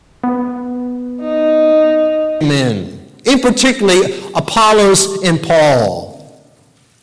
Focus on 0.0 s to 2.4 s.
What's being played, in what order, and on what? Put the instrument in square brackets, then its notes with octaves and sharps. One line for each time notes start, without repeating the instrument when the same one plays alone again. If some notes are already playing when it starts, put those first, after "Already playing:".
[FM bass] B3
[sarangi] D#4